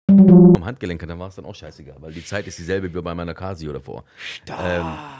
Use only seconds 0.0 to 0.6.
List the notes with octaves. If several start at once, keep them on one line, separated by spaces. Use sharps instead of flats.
G3
F#3
F3